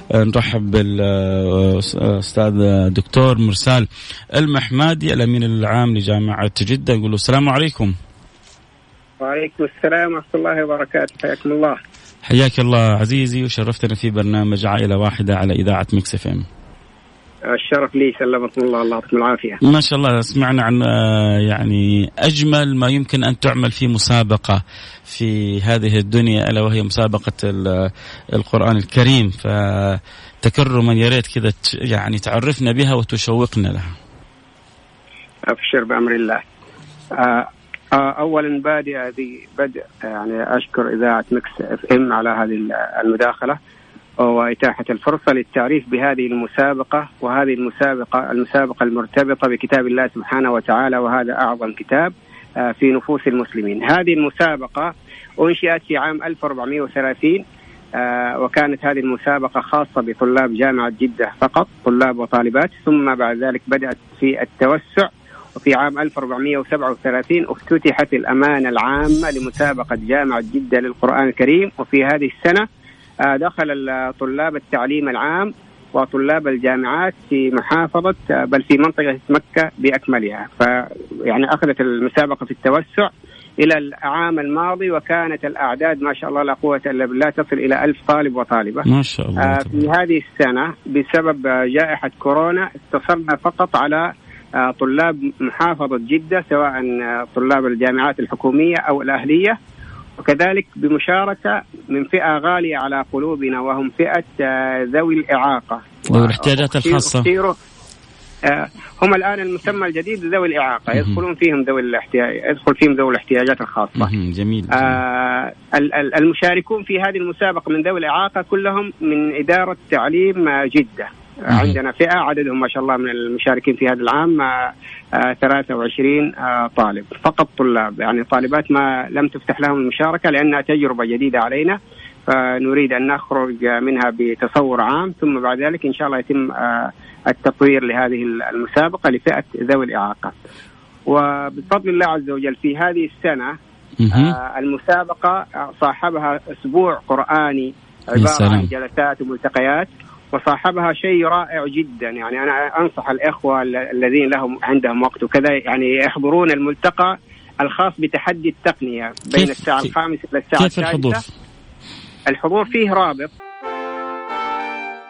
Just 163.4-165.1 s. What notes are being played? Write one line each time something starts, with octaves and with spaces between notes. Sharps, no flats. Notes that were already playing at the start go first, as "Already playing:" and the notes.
Already playing: G4
C4 F4 A4
A4
A#3 D4 G4 A4
G5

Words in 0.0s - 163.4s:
نرحب بالأستاذ دكتور مرسال المحمادي الأمين العام لجامعة جدة نقول له السلام عليكم. وعليكم السلام ورحمة الله وبركاته حياكم الله. حياك الله عزيزي وشرفتنا في برنامج عائلة واحدة على إذاعة Mix FM. الشرف لي سلمكم الله الله يعطيكم العافية. ما شاء الله سمعنا عن آه، يعني أجمل ما يمكن أن تعمل في مسابقة في هذه الدنيا ألا وهي مسابقة القرآن الكريم فتكرما يا ريت كذا يعني تعرفنا بها وتشوقنا لها. أبشر بأمر الله. آه، آه، اولا بادئ ذي بدء يعني أشكر إذاعة Mix FM على هذه المداخلة. وإتاحة الفرصة للتعريف بهذه المسابقة وهذه المسابقة المسابقة المرتبطة بكتاب الله سبحانه وتعالى وهذا أعظم كتاب آه، في نفوس المسلمين. هذه المسابقة أنشئت في عام 1430 آه، وكانت هذه المسابقة خاصة بطلاب جامعة جدة فقط طلاب وطالبات ثم بعد ذلك بدأت في التوسع وفي عام 1437 افتتحت الأمانة العامة لمسابقة جامعة جدة للقرآن الكريم وفي هذه السنة دخل طلاب التعليم العام وطلاب الجامعات في محافظة آه، بل في منطقة مكة بأكملها. فيعني أخذت المسابقة في التوسع إلى العام الماضي وكانت الأعداد ما شاء الله لا قوة إلا بالله تصل إلى ألف طالب وطالبة. ما شاء الله. آه، في هذه السنة بسبب جائحة كورونا اقتصرنا فقط على طلاب محافظة جدة سواء طلاب الجامعات الحكومية أو الأهلية. وكذلك بمشاركة من فئة غالية على قلوبنا وهم فئة آه، ذوي الإعاقة. ذوي الاحتياجات الخاصة. آه، هم الآن المسمى الجديد ذوي الإعاقة. يدخلون فيهم ذوي الاحتياج يدخل فيهم ذوي الاحتياجات الخاصة. جميل, آه المشاركون في هذه المسابقة من ذوي الإعاقة كلهم من إدارة تعليم جدة. عندنا فئة عددهم ما شاء الله من المشاركين في هذا العام 23 آه، آه، طالب. فقط طلاب يعني طالبات ما لم تفتح لهم المشاركة لأنها تجربة جديدة علينا فنريد أن نخرج منها بتصور عام ثم بعد ذلك إن شاء الله يتم آه، التطوير لهذه المسابقة لفئة ذوي الإعاقة. وبفضل الله عز وجل في هذه السنة المسابقة صاحبها أسبوع قرآني عبارة عن جلسات وملتقيات. وصاحبها شيء رائع جدا. يعني أنا أنصح الإخوة الذين لهم عندهم وقت وكذا يعني يحضرون الملتقى الخاص بتحدي التقنية بين الساعة الخامسة إلى الساعة كيف الحضور؟ الحضور فيه رابط.